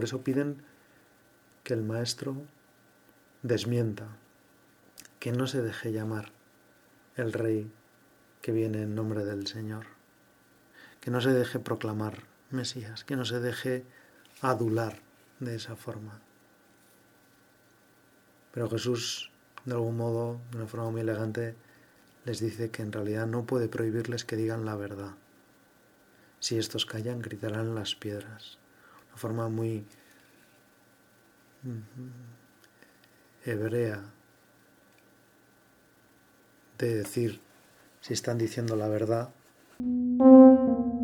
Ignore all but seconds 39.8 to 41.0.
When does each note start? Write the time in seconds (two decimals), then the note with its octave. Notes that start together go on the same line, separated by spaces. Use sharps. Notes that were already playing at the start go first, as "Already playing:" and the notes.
Already playing: B3
40.20 C4
40.67 A#3